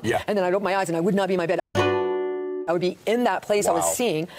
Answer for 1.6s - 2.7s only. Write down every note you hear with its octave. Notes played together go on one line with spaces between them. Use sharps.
D4 F#4 B4